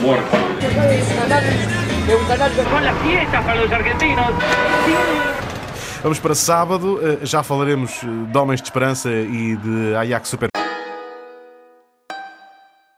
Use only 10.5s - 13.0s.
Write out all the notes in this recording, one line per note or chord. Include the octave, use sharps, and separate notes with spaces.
B3 E4 G#4 A#4 G#5
G5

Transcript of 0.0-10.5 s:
morte. Con la fiesta para los argentinos. Vamos para sábado, eh, já falaremos eh, de Homens de Esperança e de Ajax Super